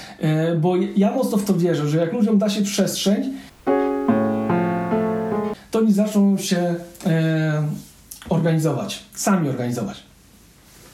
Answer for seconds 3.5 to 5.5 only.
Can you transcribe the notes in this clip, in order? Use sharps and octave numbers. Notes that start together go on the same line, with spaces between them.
C#4 F#4 G#4
A2
F3
A3
G#3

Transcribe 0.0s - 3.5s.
e, bo ja mocno w to wierzę, że jak ludziom da się przestrzeń,